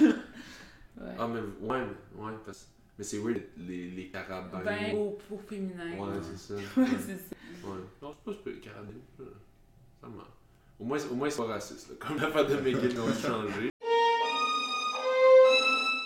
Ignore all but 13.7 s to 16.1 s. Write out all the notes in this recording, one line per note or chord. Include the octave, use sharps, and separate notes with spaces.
A#4
D#6
C5
E6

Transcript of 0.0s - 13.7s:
ouais. Ah, mais ouais, ouais, parce... mais c'est weird, les, les carabins. Ben, au, pour féminin. Ouais, c'est ça. Ouais, c'est ça. Ouais. Non, c'est pas super carabine. ça. Ça marche. Au moins, au moins c'est pas raciste. Là. Comme l'affaire de Megan, on a changé.